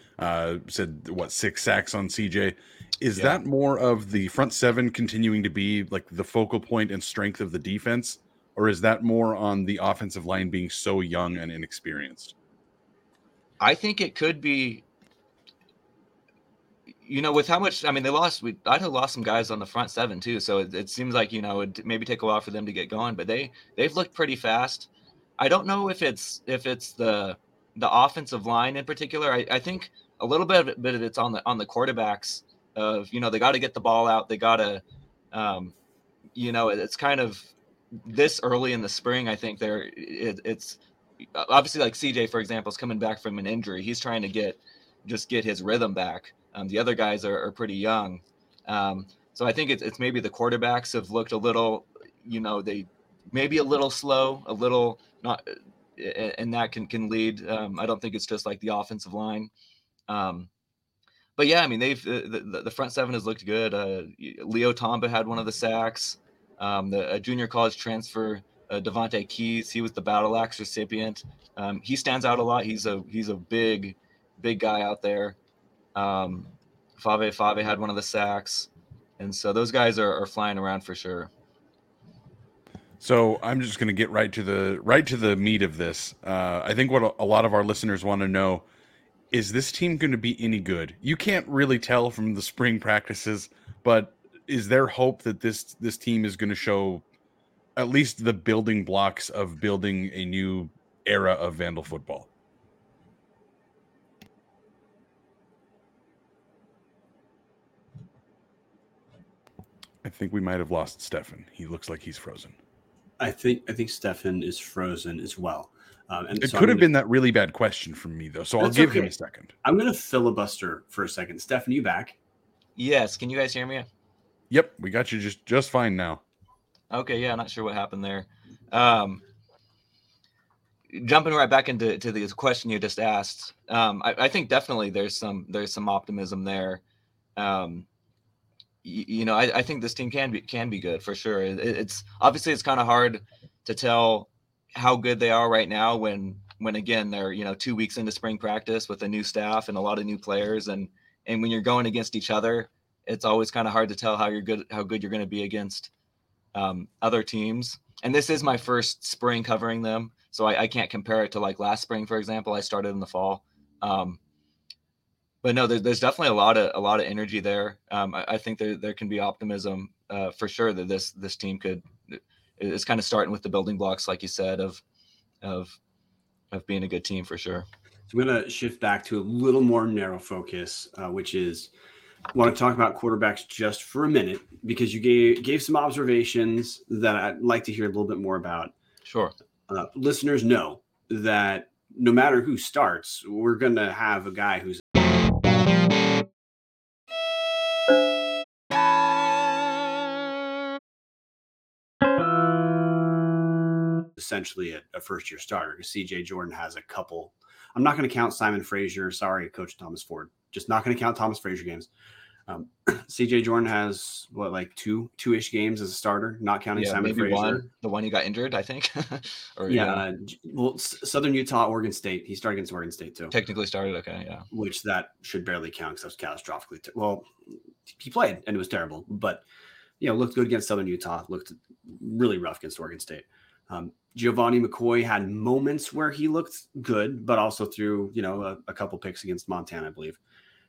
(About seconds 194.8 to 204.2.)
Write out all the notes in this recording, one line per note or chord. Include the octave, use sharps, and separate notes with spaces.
F2 C3 F3 F#3 A3
D#1 B1
G2 A#2 F#3
A#2 F3 G3
C#4 A4
E5
D4 C5
E3 C#4 A5
C#4 C5
E3 F4 E6